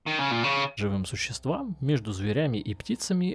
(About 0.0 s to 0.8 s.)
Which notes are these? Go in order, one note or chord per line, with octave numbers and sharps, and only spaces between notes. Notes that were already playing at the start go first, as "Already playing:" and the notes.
D#3
C#3
A#2
C#3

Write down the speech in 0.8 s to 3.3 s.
живым существам, между зверями и птицами